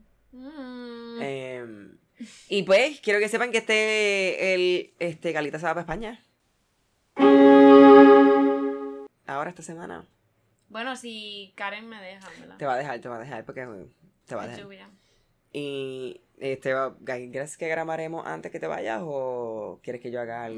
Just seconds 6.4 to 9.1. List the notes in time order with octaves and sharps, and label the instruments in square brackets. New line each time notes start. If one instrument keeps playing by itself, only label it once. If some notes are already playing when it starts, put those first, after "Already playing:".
[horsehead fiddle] C#4 G#4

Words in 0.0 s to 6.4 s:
Mm. em, y pues, quiero que sepan que este, el, este, Galita se va para España,